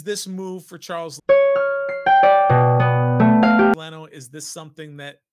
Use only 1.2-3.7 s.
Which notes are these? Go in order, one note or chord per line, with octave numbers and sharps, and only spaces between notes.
C#5
F6
C7
G5
D5
B2
B3
A3
F5
G4